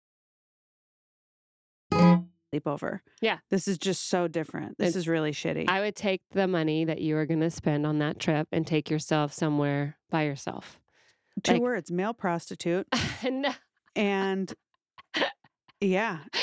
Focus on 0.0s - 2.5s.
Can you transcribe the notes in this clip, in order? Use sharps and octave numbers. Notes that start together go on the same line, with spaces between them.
E3 F3 E4 G#4